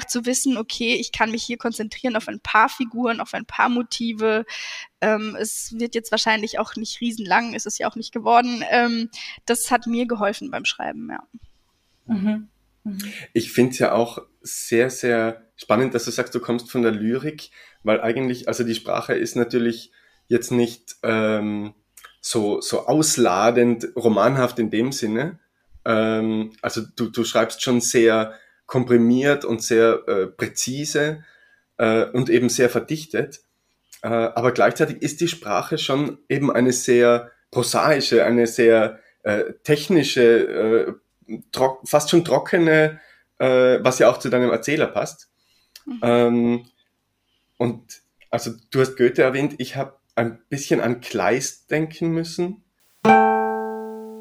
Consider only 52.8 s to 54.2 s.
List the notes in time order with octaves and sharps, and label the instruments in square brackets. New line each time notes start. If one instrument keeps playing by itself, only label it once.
[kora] A3 G5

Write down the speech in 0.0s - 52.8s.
zu wissen, okay, ich kann mich hier konzentrieren auf ein paar Figuren, auf ein paar Motive. Ähm, es wird jetzt wahrscheinlich auch nicht riesenlang, ist es ja auch nicht geworden. Ähm, das hat mir geholfen beim Schreiben, ja. Mhm. Mhm. Ich finde es ja auch sehr, sehr spannend, dass du sagst, du kommst von der Lyrik, weil eigentlich, also die Sprache ist natürlich jetzt nicht ähm, so, so ausladend, romanhaft in dem Sinne. Ähm, also du, du schreibst schon sehr komprimiert und sehr äh, präzise äh, und eben sehr verdichtet. Äh, aber gleichzeitig ist die Sprache schon eben eine sehr prosaische, eine sehr äh, technische, äh, fast schon trockene, äh, was ja auch zu deinem Erzähler passt. Mhm. Ähm, und also du hast Goethe erwähnt, ich habe ein bisschen an Kleist denken müssen.